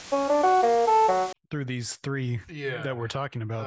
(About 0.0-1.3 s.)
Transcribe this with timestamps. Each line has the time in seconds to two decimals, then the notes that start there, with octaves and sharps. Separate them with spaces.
0.12 C#4
0.29 D4
0.43 F#4
0.63 A#3
0.87 A4
1.08 F#3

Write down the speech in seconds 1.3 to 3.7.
through these three yeah. that we're talking about.